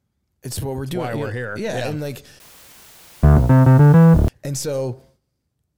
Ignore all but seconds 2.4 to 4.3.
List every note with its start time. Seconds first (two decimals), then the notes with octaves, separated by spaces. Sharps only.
3.23 D2
3.36 B1
3.49 C3
3.66 C3
3.79 D3
3.94 E3
4.14 D1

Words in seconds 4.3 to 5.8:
and so